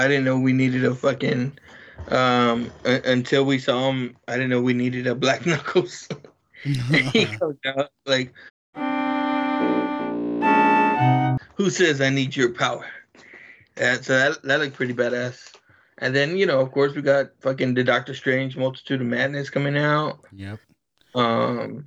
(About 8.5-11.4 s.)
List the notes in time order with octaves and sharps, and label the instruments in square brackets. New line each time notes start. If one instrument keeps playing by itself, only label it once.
[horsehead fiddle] C4 D4
[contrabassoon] B1
A#1
[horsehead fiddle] G#3 C#4 [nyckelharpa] A5
[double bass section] C3 [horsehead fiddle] D#4 F#5